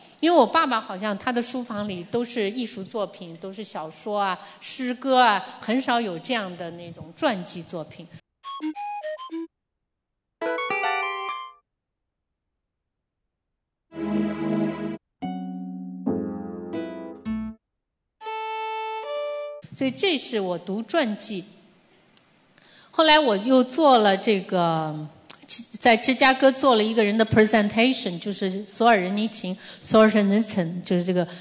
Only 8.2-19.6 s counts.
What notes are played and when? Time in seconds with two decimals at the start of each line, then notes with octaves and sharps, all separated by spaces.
8.44 C#6
8.61 D#4
8.75 G#5
9.02 D#5
9.18 C6
9.31 E4
10.41 E4 A4 B4
10.58 C#6
10.70 G4 G#4 D6
10.83 F5 F#5 A5
11.03 C6
11.29 D6
13.89 D#2 G#3 E4
15.22 F#3 C4 C#4 F#5
16.06 F2 G#2 C5
16.73 E4 B4
17.25 D1 B1 A3
18.23 A4
19.05 D5